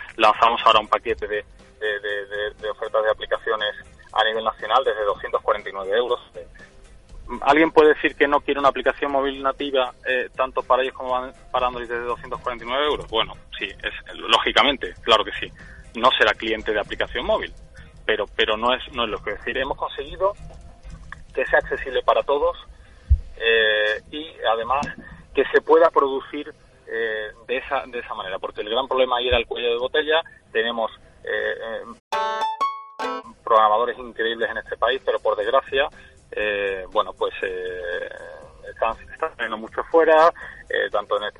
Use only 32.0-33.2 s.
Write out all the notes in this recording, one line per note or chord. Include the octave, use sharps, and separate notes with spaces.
G3 A3 G#4 A5
A5
C#6
A3 C4 B4